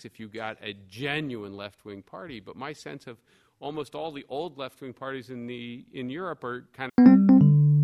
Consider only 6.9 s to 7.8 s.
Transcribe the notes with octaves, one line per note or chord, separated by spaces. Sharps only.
B3
G3 C4
C4
D3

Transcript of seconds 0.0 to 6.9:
if you got a genuine left wing party. But my sense of almost all the old left wing parties in, the, in Europe are kind